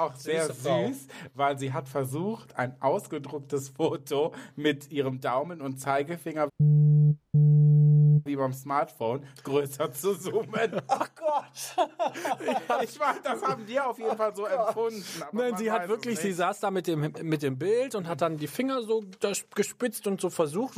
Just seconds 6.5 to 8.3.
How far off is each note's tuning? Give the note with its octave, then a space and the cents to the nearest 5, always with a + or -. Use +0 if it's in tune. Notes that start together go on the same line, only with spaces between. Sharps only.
D3 +25
D3 +20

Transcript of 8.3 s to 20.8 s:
wie beim Smartphone größer zu zoomen. Ach Gott. ich weiß, das haben die auf jeden Fall so empfunden. aber Nein, sie hat wirklich, sie saß da mit dem, mit dem Bild und hat dann die Finger so gespitzt und so versucht